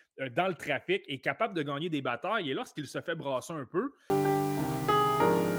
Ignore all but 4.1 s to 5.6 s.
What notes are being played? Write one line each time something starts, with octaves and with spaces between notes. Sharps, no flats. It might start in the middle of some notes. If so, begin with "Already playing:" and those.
Already playing: G2 D3 G3 D4 G4
G4
C2 C3 D#3
G#4
G#1 G#2 F3 G#3 D4 A#4